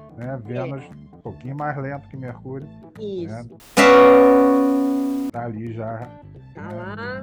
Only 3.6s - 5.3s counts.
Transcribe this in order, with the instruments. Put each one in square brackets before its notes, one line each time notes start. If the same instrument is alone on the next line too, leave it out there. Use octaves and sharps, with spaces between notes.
[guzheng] B3 C#4 F#4 D5 E5 F5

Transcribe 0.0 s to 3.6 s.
Né? Vênus é. Um pouquinho mais lento que Mercúrio. Isso. Né?